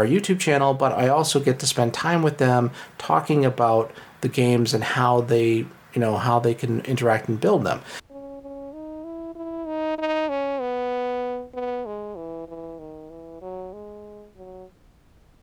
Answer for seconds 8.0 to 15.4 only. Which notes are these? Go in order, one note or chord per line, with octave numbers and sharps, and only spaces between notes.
C#4
C#4
D#4
E4
E4
D#4
D#4
C#4
B3
B3
G#3
E3
E3
D#3
E3
F#3
G#3
F#3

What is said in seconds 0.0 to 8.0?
YouTube channel, but I also get to spend time with them talking about the games and how they, you know, how they can interact and build them.